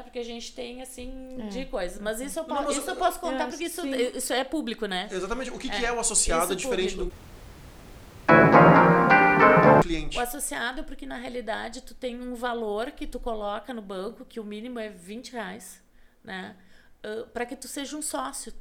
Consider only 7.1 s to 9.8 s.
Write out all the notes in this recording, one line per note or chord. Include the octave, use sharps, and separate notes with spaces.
A1 D2 E4 F#4 G#5
D#2 A#2 F3 C#4 A#4 F5
F3 A#3 C4 D4
G3 D4 G4
G#3 C4 F#4 A4 A#4
D2 B2 G3 C5